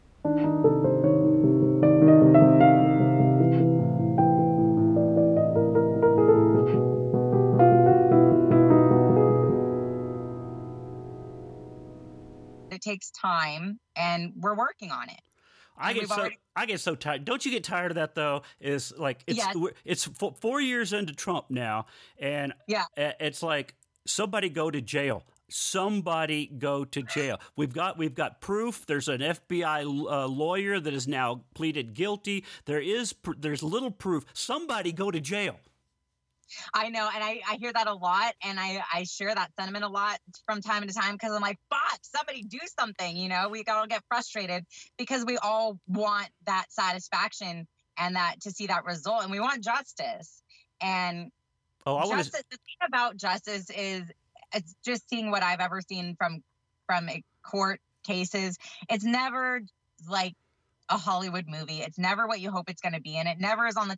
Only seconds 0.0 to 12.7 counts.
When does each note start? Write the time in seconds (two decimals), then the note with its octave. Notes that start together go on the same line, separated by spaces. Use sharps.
0.25 D#3 D4
0.44 D#3 D#4
0.64 C3 A4
0.84 C3 C5
1.04 D#3 C#5
1.24 D#3
1.43 C3
1.62 C3
1.82 D#3 D5
2.01 D#3
2.08 D#5
2.22 C3
2.34 E5
2.42 C3
2.61 D#3 F5
2.81 D#3
3.00 C3
3.20 C3
3.40 E3
3.60 E3
3.79 A2
3.99 A2
4.18 E3 G5
4.39 E3
4.58 A2
4.77 A2
4.96 E3 D5
5.16 E3 D5
5.36 A2 D#5
5.55 A2 A#4
5.75 E3 A#4
5.96 E3
6.02 A#4
6.15 A2 G#4
6.28 A4
6.35 A2
6.54 B2 G#4
6.74 B2
6.94 B2
7.14 B2
7.32 B2 G4
7.53 B2
7.59 F4
7.72 B2
7.86 F#4
7.92 B2
8.11 B2 E4
8.31 B2 E4
8.51 B2 E4
8.70 B2 D#4
8.91 B2
9.10 B2
9.16 G#4
9.30 B2
9.43 G#4
9.49 B2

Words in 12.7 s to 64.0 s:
it takes time and we're working on it. I And get so already- I get so tired. Don't you get tired of that though? Is like it's Yes. it's four years into Trump now, and Yeah. it's like somebody go to jail. Somebody go to jail. We've got we've got proof. There's an FBI uh, lawyer that has now pleaded guilty. There is pr- there's little proof. Somebody go to jail. I know, and I, I hear that a lot, and I, I share that sentiment a lot from time to time because I'm like, fuck, somebody do something. You know, we all get frustrated because we all want that satisfaction and that to see that result, and we want justice. And Oh, I want justice, the thing about justice is it's just seeing what I've ever seen from from a court cases. It's never like a Hollywood movie. It's never what you hope it's going to be, and it never is on the